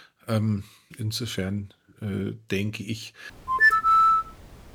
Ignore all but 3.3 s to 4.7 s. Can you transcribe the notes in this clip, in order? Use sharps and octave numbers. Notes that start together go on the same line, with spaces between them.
C6
A6
E6
E6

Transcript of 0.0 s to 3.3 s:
Ähm, insofern äh, denke ich,